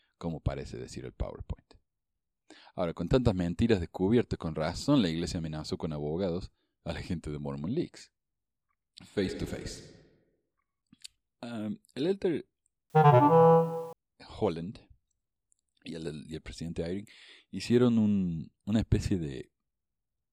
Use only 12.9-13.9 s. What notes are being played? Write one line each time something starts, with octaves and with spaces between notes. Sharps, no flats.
D#3
D3
B2
D4
E3